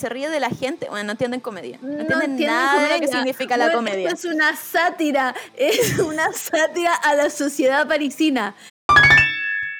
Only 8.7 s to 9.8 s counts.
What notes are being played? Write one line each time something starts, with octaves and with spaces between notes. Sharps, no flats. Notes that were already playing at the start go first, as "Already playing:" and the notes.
D6
G#6
C#7
A6
E7